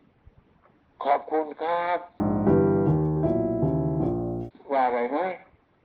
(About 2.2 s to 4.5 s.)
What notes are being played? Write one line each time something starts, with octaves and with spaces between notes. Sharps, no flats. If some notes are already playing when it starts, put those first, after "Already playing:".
Already playing: A#1 G#2
G1 G2 E3 G4
D#2 D#3
G4
B1 A#2 E4
D#2 C#3 E3
A#1 A#2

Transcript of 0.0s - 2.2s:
ขอบคุณครับ